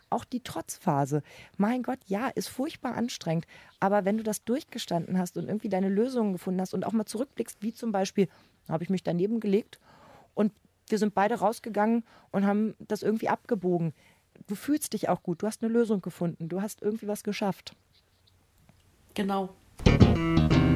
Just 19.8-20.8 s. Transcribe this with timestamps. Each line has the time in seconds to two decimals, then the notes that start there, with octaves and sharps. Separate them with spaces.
19.86 D1 C#3
20.00 F#1 E2 A#2 G#3
20.15 E3
20.37 D#2
20.50 E2 C3 D#3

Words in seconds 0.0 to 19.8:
Auch die Trotzphase. Mein Gott, ja, ist furchtbar anstrengend. Aber wenn du das durchgestanden hast und irgendwie deine Lösungen gefunden hast und auch mal zurückblickst, wie zum Beispiel, habe ich mich daneben gelegt und wir sind beide rausgegangen und haben das irgendwie abgebogen. Du fühlst dich auch gut, du hast eine Lösung gefunden, du hast irgendwie was geschafft. Genau.